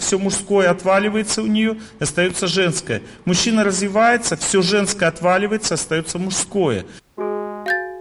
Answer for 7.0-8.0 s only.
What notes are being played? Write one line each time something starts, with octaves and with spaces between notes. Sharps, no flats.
G#3 F#4 G#4
F#4 F5 G#5 G6 A6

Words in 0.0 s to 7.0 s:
все мужское отваливается у нее, остается женское. Мужчина развивается, все женское отваливается, остается мужское.